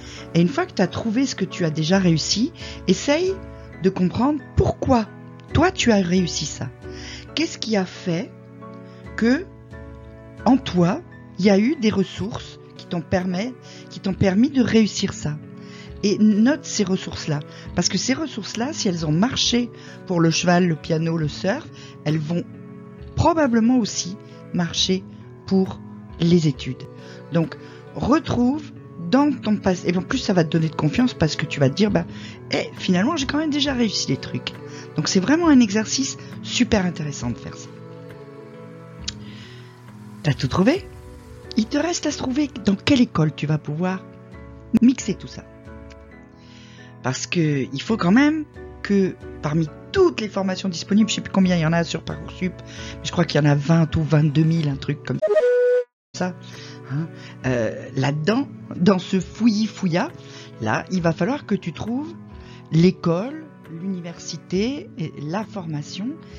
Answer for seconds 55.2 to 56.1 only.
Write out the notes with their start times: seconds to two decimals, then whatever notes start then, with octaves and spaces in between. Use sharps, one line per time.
55.22 D#5
55.29 G#4
55.35 D#5
55.41 B4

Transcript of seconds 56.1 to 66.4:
ça. Hein, euh, là-dedans, dans ce fouillis-fouillat, là, il va falloir que tu trouves l'école, l'université, et la formation